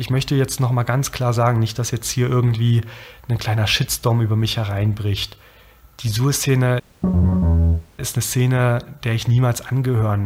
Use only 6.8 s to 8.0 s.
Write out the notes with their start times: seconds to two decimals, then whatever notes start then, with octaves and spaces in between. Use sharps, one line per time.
7.04 F#3
7.13 F2
7.23 F#2
7.32 F#3
7.42 E2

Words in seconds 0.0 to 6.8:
ich möchte jetzt nochmal ganz klar sagen, nicht, dass jetzt hier irgendwie ein kleiner Shitstorm über mich hereinbricht die Sur-Szene